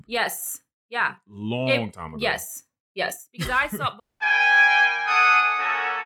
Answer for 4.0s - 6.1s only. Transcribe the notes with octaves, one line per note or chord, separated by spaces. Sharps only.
G3 A#3 G5 G#5
D4 A4 F#5 G#5 D#6
A#3 C#4 F#4 A4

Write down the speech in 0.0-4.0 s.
yes. Yeah. Long It- time ago. Yes. Yes. Because I saw